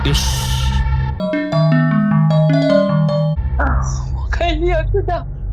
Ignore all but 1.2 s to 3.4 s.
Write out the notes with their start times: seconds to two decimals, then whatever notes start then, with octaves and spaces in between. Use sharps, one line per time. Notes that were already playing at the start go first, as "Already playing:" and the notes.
Already playing: F#3 D#5
1.33 D4
1.52 D#3 E5
1.72 B3
1.91 G#3
2.11 D#3
2.30 D#3 D#5
2.49 C#4 E5
2.62 D#5
2.69 G3 D5
2.89 D#3
3.09 D#3 D5